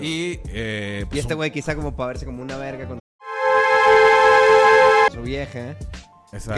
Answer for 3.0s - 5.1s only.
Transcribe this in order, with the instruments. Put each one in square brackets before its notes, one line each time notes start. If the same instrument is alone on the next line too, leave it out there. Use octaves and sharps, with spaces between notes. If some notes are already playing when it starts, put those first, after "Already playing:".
[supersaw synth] A4 C5 G#5 C6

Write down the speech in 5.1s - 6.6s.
su vieja. Exacto.